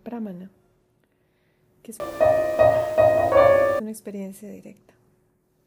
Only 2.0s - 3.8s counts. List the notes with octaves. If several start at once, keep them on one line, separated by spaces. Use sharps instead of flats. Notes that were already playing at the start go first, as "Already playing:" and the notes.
Already playing: D5
D#5
D#5
D#5
D#5
C#5
D5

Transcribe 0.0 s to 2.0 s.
Pramana, que es